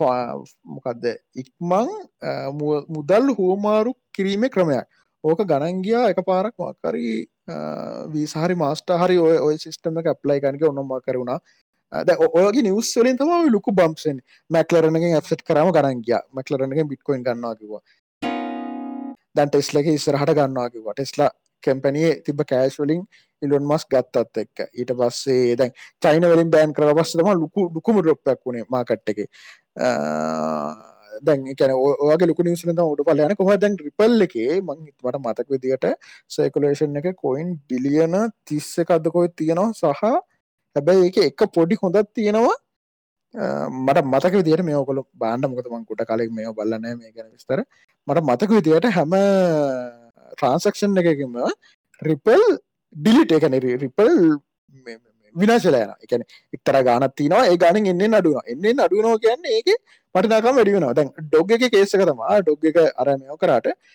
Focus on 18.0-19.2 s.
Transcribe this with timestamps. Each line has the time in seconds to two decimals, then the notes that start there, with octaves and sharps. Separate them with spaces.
18.22 B3 C#4 D#4 F4 A#4 C#5